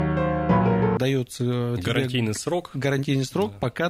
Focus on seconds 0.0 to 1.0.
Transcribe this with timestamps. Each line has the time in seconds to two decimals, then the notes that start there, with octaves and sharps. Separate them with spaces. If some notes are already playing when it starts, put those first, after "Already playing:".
Already playing: D#2 D#3 F#3
0.17 C5
0.49 B1 A#2 F#3 B4
0.66 A#4
0.82 A4